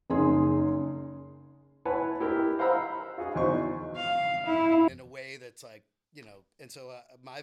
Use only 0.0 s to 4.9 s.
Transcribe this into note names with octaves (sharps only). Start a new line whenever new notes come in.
F#1 D#4 G#4 C6
E4 B4 C#5 F#5 G#5 A5
E4 G4 A#4 E5
C5 F5 F#5 A#5 B5 E6
F4 F#4 G#4
E2 E3 D#4 F#4 C5 C#6
F5
E4